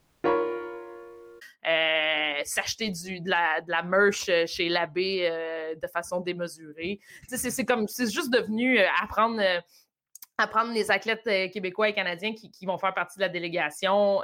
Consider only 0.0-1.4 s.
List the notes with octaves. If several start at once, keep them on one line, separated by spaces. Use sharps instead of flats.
F4 A#4 C#5 B5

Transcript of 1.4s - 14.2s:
euh, s'acheter du de la, de la merch chez l'abbé de façon démesurée. C'est comme, c'est juste devenu apprendre à prendre les athlètes euh, québécois et canadiens qui, qui, vont faire partie de la délégation.